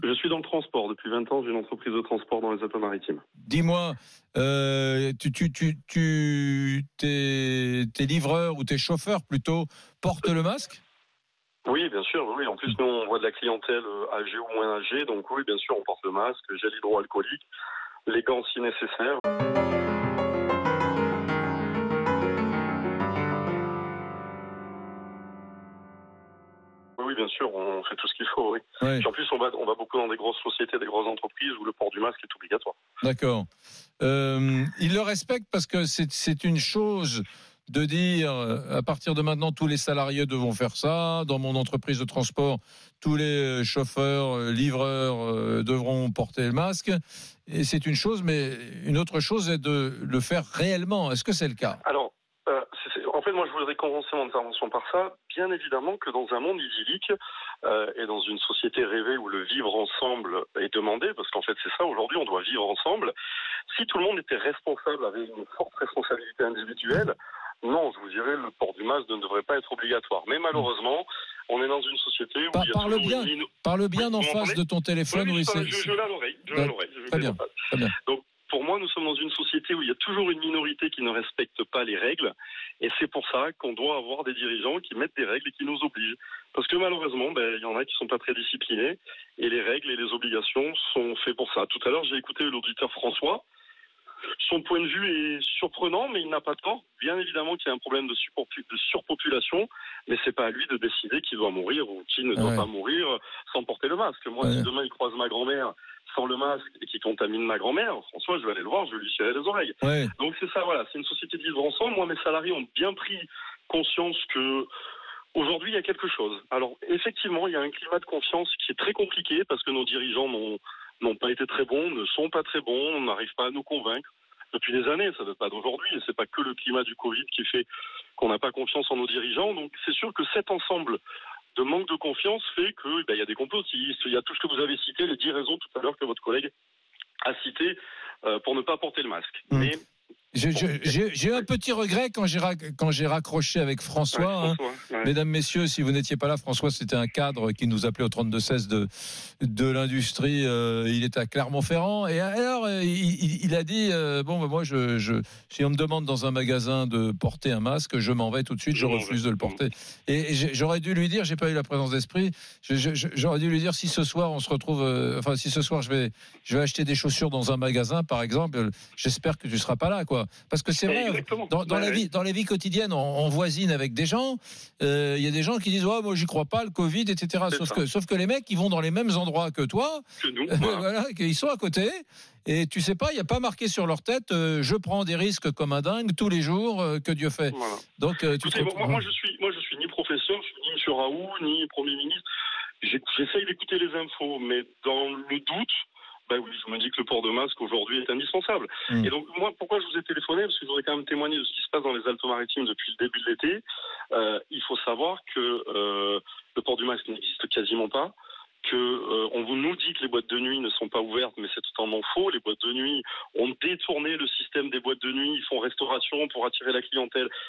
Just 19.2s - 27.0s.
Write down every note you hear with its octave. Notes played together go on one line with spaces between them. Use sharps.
G#3 D5
C3 C#5
F2 D5
F3 D5
G#3
C3
F2 C#5
F3
F#2 C5
D#3 B4
F#2 B4
G#3 A#4
F#2
D#3
F#2
G#3
A3 A#4
D#3 A#4
F#2 B4
F#3 A#4
A3
D#3
F#2
F#3
G2
D3
G2
F3